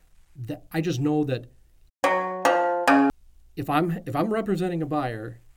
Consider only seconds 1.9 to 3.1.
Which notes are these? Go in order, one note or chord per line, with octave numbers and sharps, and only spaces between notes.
F#3
F3
C#3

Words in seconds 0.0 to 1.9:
That I just know that